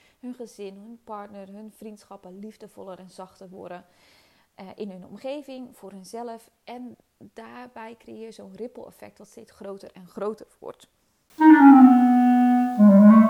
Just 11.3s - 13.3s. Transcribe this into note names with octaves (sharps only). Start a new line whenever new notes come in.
D#4
D4
C#4
C4
B3
G#3
G3
G#3
A3